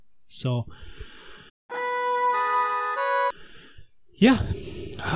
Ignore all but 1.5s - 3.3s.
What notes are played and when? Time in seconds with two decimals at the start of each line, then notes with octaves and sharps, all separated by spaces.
1.71 B4 B5
2.33 G#4 A5 D#6
2.96 B4 C#5